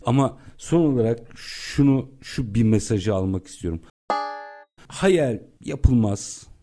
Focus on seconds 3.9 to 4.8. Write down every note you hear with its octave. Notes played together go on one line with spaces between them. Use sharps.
D4 G#4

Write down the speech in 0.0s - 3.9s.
Ama son olarak şunu şu bir mesajı almak istiyorum.